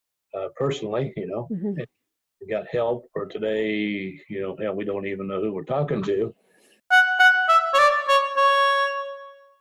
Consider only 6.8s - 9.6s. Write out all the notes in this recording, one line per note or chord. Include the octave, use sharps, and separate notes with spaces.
F#5
F#5
E5
C#5
D5
C#5
C#5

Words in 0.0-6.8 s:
uh, personally, you know, mm-hmm. Got help. Or today, you know, hell, we don't even know who we're talking to.